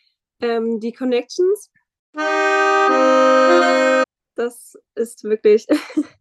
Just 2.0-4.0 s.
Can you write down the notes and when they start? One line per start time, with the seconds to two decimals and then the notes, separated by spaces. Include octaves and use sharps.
2.16 D#4 G4
2.89 C4 D#4
3.48 F4
3.60 C4 D#4